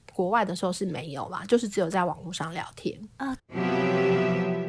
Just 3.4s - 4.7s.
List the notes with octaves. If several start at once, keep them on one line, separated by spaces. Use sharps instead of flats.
C3 F3 F#3 B3 G4 E5